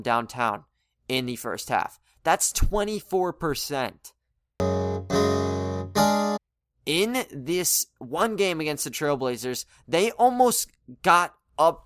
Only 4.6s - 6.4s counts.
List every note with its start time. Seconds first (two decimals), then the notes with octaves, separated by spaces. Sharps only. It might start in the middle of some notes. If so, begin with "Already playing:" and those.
Already playing: F#2 C#3 G#3
5.10 F#2 C#3 G#3
5.96 G#3 D4 G#4 D5 F5